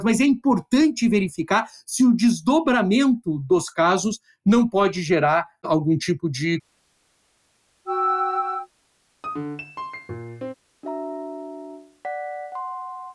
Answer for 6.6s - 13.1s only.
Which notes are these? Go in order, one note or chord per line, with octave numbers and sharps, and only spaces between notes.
F#4 G5 E6
D#6
D3
E7
C6
C7
A#2
C4
D4 F#4 E5 A#5
D5 F#5 B6
F#5 C6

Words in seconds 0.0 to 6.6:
Mas é importante verificar se o desdobramento dos casos não pode gerar algum tipo de